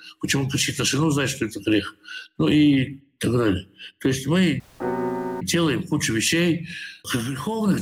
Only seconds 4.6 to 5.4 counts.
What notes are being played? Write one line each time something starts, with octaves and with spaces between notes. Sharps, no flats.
C3 F#3 B3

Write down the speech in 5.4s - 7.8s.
делаем кучу вещей греховных,